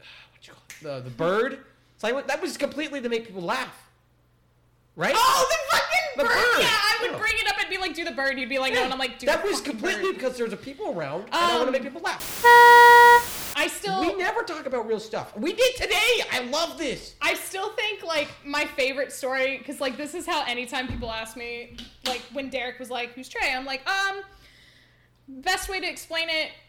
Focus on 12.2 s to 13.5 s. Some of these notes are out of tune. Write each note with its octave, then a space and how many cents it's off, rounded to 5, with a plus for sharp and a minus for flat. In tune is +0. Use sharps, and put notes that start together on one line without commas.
A#4 +45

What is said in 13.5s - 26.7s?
I still- we never talk about real stuff. We did today. I love this. I still think like my favorite story because like this is how anytime people ask me like when Derek was like who's Trey I'm like um best way to explain it